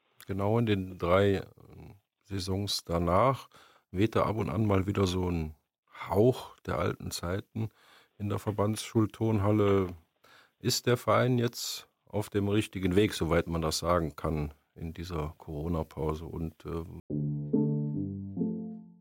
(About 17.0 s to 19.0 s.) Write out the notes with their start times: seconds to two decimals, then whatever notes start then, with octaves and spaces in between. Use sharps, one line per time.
17.10 D2
17.53 D3 A3
17.94 G2
18.37 F3 A3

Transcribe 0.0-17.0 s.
genau in den drei äh, Saisons danach wehte ab und an mal wieder so ein Hauch der alten Zeiten in der Verbandsschulturnhalle. Ist der Verein jetzt auf dem richtigen Weg, soweit man das sagen kann, in dieser Corona-Pause? Und äh,